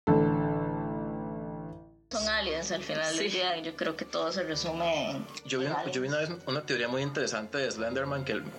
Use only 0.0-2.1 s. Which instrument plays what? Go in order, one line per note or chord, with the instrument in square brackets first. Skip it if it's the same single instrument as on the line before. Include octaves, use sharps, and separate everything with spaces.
[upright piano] A1 D3 A4